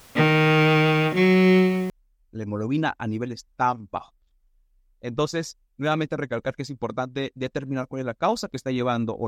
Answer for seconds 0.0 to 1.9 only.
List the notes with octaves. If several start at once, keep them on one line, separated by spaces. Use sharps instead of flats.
D#3
F#3